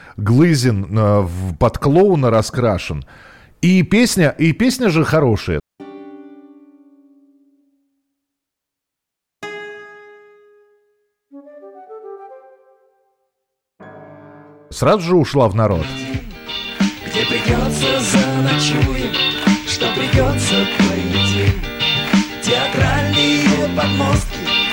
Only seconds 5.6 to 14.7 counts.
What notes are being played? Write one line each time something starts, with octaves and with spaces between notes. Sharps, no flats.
C#4 D4 G4
G#4
C#4
D5
G4
F#5
A4
G4
G5
C5
G#1 G#2 D3 G#6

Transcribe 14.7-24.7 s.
Сразу же ушла в народ. Где придется заночуем что придется пройти Театральные подмостки